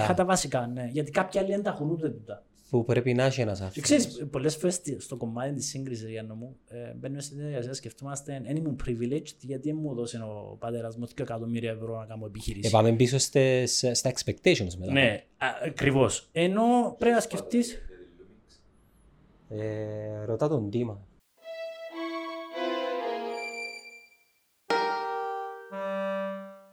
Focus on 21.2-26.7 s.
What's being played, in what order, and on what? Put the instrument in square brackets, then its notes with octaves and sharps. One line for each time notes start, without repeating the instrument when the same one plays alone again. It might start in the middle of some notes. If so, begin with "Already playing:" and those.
[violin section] E5
E4 C#6
C4 E4 F4 B4 C5
A#3 G#4 A#4
D7
[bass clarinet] G4 [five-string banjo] A#4
[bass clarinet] G3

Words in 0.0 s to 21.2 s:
Είχα τα βασικά, ναι. Γιατί κάποιοι άλλοι δεν τα έχουν ούτε τούτα. Που πρέπει να έχει ένας Και άνθρωπος. ξέρεις, πολλές φορές στο κομμάτι της σύγκρισης, Γιάννο μου, ε, μπαίνουμε στην διαδικασία, σκεφτόμαστε, δεν ήμουν privileged, γιατί δεν μου έδωσε ο πατέρας μου 2 εκατομμύρια ευρώ να κάνω επιχείρηση. Ε, πάμε πίσω στις, στα expectations μετά. Ναι, ακριβώς. Ενώ πρέπει να σκεφτεί. Ε, ρωτά τον Τίμα.